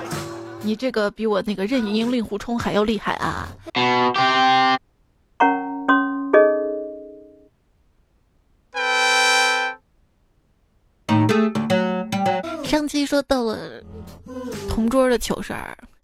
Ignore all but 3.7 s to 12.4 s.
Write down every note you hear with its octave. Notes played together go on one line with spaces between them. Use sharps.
B2
C4 G4
C#4 A#4 C#5 F#5 A#5 C#6
C#4 C#5 C6 D#6
D#4 G#4 A4 C#5 D#5
C4 A4 B4 G5
D#2 A2 D#4
A3 G#4
D2
F#3
G3
F#3